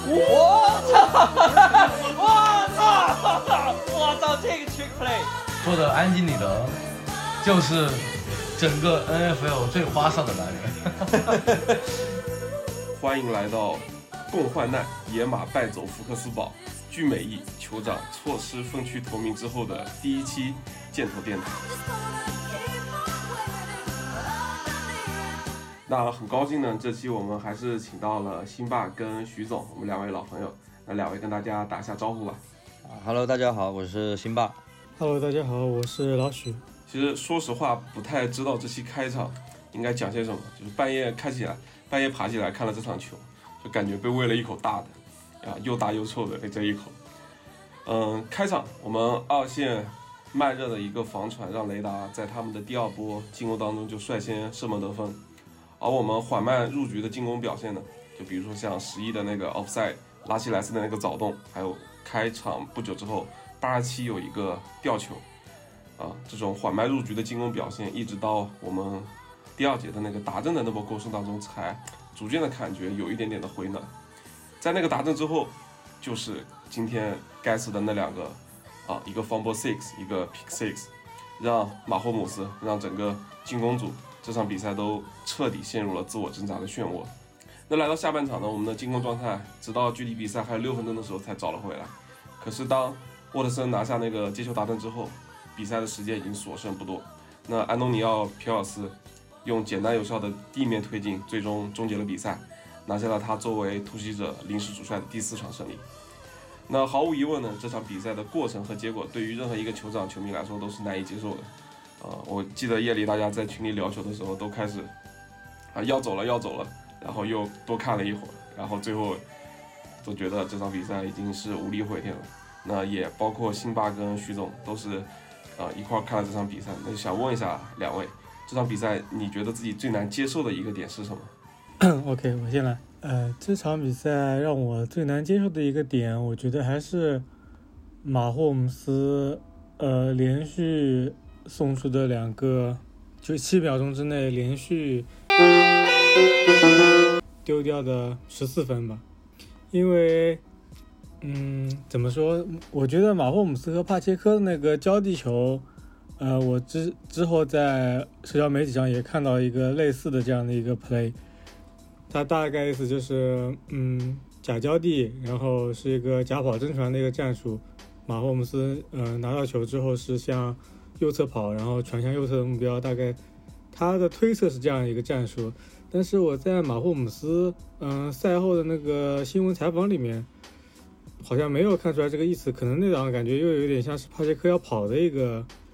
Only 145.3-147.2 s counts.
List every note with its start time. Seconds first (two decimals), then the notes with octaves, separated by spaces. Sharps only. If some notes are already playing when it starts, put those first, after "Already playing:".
Already playing: G4
145.39 F3
145.85 B4
146.16 F#3 C5
146.47 F3 B4
146.63 E3
146.78 F3